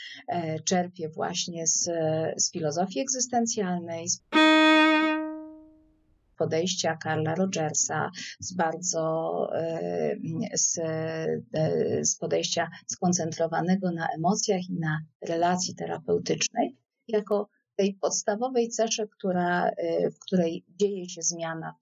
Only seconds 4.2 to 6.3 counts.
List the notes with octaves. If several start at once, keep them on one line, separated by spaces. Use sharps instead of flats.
D#4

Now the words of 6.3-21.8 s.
podejścia Karla Rogersa, z bardzo e, z, z podejścia skoncentrowanego na emocjach i na relacji terapeutycznej, jako tej podstawowej cesze, która, w której dzieje się zmiana w